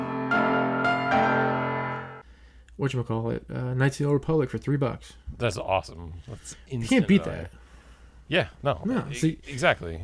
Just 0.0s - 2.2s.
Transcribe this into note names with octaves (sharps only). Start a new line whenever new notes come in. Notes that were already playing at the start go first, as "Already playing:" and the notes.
Already playing: F1 F2 C3 A3
F1 F2 C3 A3 F5 F6
F5 F6
F1 F2 C3 A3 G5 G6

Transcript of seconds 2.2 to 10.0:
what you call it, uh, Knights of the Old Republic for three bucks. that's awesome. That's You can't beat that. Yeah, no, No, e- see- exactly.